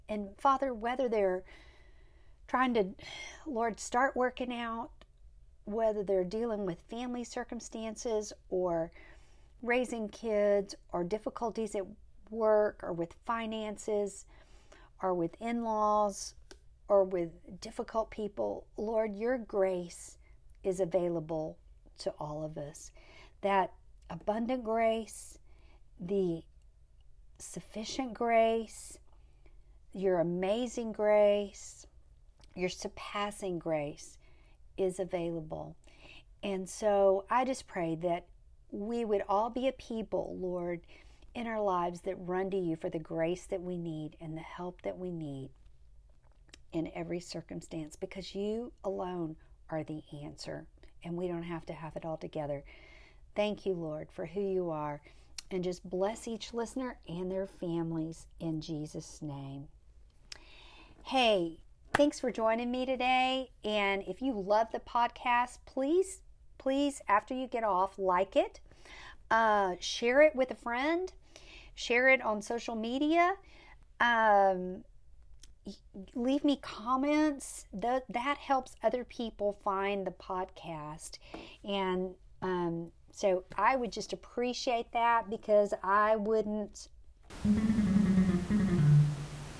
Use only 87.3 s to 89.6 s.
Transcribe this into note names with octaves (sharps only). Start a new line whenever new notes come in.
G#3
A3
A3
G#3
F#3
G#3
F#3
F#3
F3
G#3
F#3
F3
D3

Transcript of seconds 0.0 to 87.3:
And Father, whether they're trying to, Lord, start working out, whether they're dealing with family circumstances or raising kids or difficulties at work or with finances or with in laws or with difficult people, Lord, your grace is available to all of us. That abundant grace, the sufficient grace, your amazing grace, your surpassing grace is available. And so I just pray that we would all be a people, Lord, in our lives that run to you for the grace that we need and the help that we need in every circumstance because you alone are the answer and we don't have to have it all together. Thank you, Lord, for who you are. And just bless each listener and their families in Jesus' name. Hey, thanks for joining me today. And if you love the podcast, please, please, after you get off, like it, uh, share it with a friend, share it on social media. Um, leave me comments that that helps other people find the podcast and um, so i would just appreciate that because i wouldn't